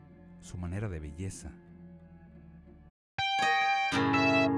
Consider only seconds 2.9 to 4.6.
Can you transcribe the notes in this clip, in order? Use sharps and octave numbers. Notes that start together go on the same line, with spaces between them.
G5
C#5 D#5
C#5
F#2 A2 C#3
E5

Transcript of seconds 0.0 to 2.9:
su manera de belleza,